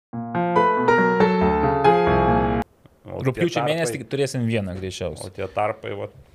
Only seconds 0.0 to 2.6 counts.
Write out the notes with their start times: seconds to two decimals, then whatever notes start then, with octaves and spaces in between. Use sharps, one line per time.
0.13 A#2
0.35 F3
0.56 A3 B4 B5
0.77 B2
0.88 A#4 A#5
0.98 F#3
1.20 F#3 A4 A5
1.41 D2
1.63 C#3
1.84 F3 G#4 G#5
2.06 C2
2.27 A#2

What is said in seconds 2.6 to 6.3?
O Rūpiučio mėnesį turėsim vieną O greičiausiai. tie tarpai, va,